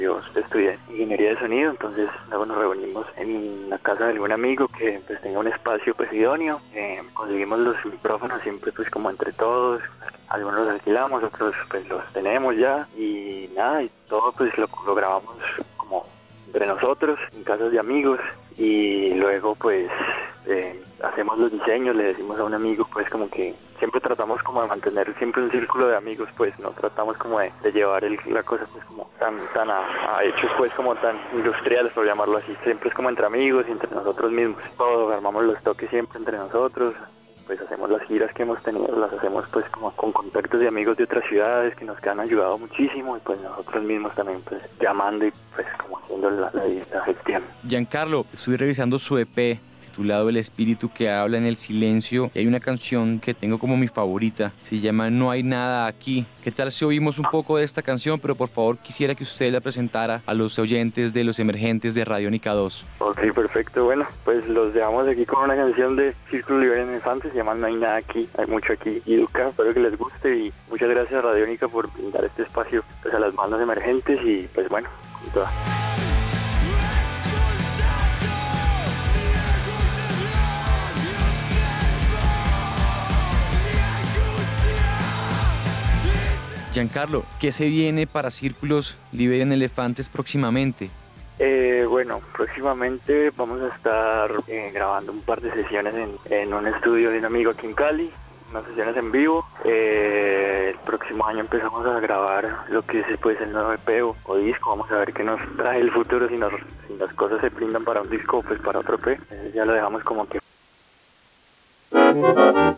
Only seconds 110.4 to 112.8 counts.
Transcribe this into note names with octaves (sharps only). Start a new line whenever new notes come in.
B3 C#4 E4 G#4 A#4 B4
D3
C3 E3 F#4 C5
A3 C4 C#4 F#4 A#4 D#5
E2 D4 G4 A#4 A#5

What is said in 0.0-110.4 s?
yo estudié ingeniería de sonido, entonces luego nos reunimos en la casa de algún amigo que pues tenga un espacio pues idóneo, eh, conseguimos los micrófonos siempre pues como entre todos, algunos los alquilamos, otros pues los tenemos ya y nada, y todo pues lo, lo grabamos como entre nosotros, en casas de amigos y luego pues eh, hacemos los diseños, le decimos a un amigo pues como que siempre tratamos como de mantener siempre un círculo de amigos pues no tratamos como de, llevar el, la cosa pues como tan tan a, hechos pues como tan industriales por llamarlo así. Siempre es como entre amigos y entre nosotros mismos. Todo armamos los toques siempre entre nosotros. Pues hacemos las giras que hemos tenido, las hacemos pues como con contactos de amigos de otras ciudades que nos han ayudado muchísimo y pues nosotros mismos también pues llamando y pues como haciendo la, la, la gestión. Giancarlo, estoy revisando su EP titulado El espíritu que habla en el silencio. Y hay una canción que tengo como mi favorita, se llama No hay nada aquí. ¿Qué tal si oímos un poco de esta canción? Pero por favor quisiera que usted la presentara a los oyentes de los emergentes de Radiónica 2. Ok, perfecto. Bueno, pues los dejamos aquí con una canción de Círculo Libre en Infantes, se llama No hay nada aquí. Hay mucho aquí. Y Educa, espero que les guste y muchas gracias a Radiónica por brindar este espacio pues, a las bandas emergentes y pues bueno, con toda. Giancarlo, ¿qué se viene para Círculos Liberen Elefantes próximamente? Eh, bueno, próximamente vamos a estar eh, grabando un par de sesiones en, en un estudio de un amigo aquí en Cali unas sesiones en vivo. Eh, el próximo año empezamos a grabar lo que es pues, el nuevo EP o, disco. Vamos a ver qué nos trae el futuro, si, nos, si las cosas se brindan para un disco pues para otro EP. Ya lo dejamos como que